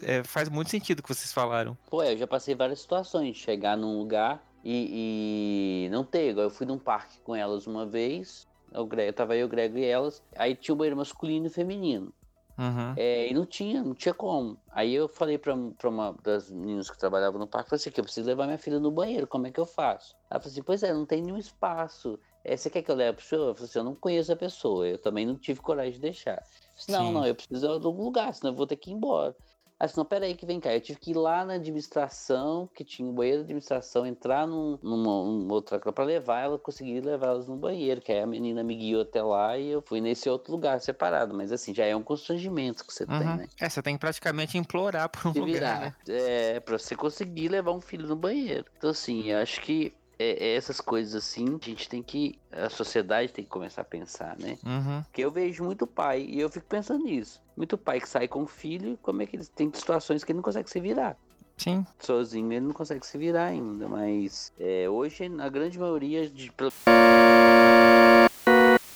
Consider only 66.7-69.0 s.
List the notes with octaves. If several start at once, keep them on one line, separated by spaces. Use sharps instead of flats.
A#3 F4 C#5 D5
A#3 F#4 B4